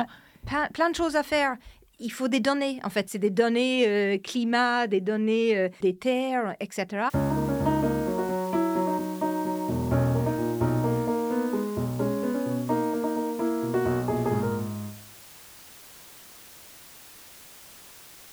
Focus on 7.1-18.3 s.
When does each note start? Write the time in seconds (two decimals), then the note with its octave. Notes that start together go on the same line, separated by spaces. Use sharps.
7.13 C#2 C#4
7.30 D#4
7.36 A#3
7.48 C#4
7.60 C#2
7.66 D#4
7.82 A#3 D#4
8.07 F#3
8.18 F#4
8.29 F#3
8.53 F#3 E4
8.75 F#3
8.87 D#4
8.99 F#3
9.21 F#3 D#4
9.45 F#3
9.69 E1
9.91 B1 C#4
10.15 A#3
10.26 D#4
10.38 A#2
10.60 B1 D#4
10.84 A#3
11.07 A#3
11.30 B3
11.53 G#3
11.76 B1
11.99 G#3 C#4
12.23 B3
12.34 C#4
12.46 B2
12.69 A#3 D#4
12.93 A#3
13.03 D#4
13.16 A#3
13.39 A#3 E4
13.62 B2
13.74 F#4
13.85 B1
14.08 A#1 G#4
14.26 G#4
14.31 G#2
14.43 A#4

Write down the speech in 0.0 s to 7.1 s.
y a plein, plein de choses à faire. Il faut des données, en fait, c'est des données euh, climat, des données euh, des terres, etc.